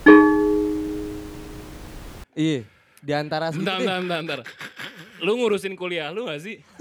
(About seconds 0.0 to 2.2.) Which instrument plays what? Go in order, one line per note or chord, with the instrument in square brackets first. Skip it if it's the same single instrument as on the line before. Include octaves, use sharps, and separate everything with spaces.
[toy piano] D#4 G#4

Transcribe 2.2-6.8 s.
Iya. Di antara Bentar, bentar, bentar, bentar. Lu ngurusin kuliah lu gak sih?